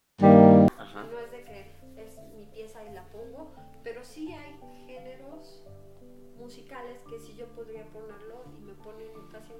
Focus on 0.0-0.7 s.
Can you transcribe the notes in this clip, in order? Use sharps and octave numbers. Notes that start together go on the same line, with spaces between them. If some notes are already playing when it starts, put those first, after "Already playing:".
G2 D#3 G3 A#3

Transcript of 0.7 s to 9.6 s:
Ajá. no es de que es mi pieza y la pongo, pero sí hay géneros musicales que sí yo podría ponerlo y me ponen casi en